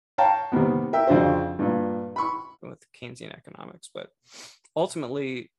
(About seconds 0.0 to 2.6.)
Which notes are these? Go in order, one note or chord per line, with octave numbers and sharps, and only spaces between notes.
C#5 F5 G5 A5 A#5
C3 D#3 G3 A#3 B3
A#4 E5 G5
F2 C#3 D4 F#4 C5
G2 A#2
B5 C#6